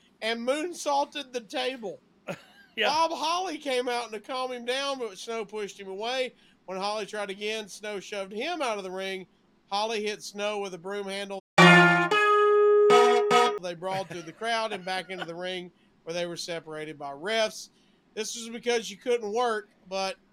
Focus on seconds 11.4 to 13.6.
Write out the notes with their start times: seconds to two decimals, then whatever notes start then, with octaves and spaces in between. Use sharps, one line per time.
11.58 E3 F4
12.11 G#4
12.90 A#3
13.31 A#3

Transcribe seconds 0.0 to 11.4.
and moonsaulted the table. Bob Holly came out to calm him down, but Snow pushed him away. When Holly tried again, Snow shoved him out of the ring. Holly hit Snow with a broom handle.